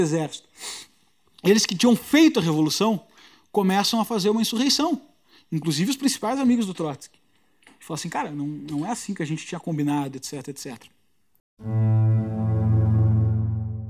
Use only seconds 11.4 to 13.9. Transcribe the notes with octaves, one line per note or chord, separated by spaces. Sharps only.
A2
F2 A2